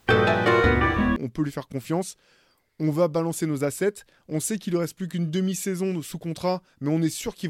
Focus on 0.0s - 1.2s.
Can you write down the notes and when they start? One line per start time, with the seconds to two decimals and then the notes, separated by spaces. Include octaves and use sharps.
0.09 G2 A#2 F3 F#4 A4 B4 D#5 G5
0.27 E5 G#5 A5
0.46 F4 F#4 A#4 B4 D5
0.64 D2 G2 A#2 B3 B4 F#5
0.81 E4 G4 D5
0.96 E1 G#3 B3 C#5